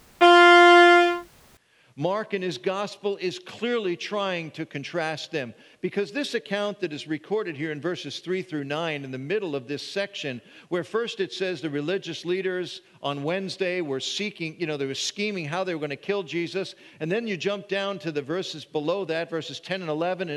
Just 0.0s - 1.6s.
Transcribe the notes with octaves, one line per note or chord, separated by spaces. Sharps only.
F4